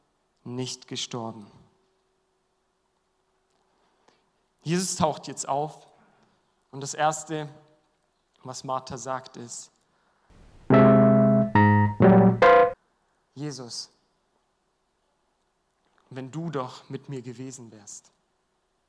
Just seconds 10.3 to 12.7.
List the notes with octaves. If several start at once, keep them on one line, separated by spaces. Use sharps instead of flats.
C3 G#3 E5
G#2 A#5
A#2 F#3 G3
B4 C5 F5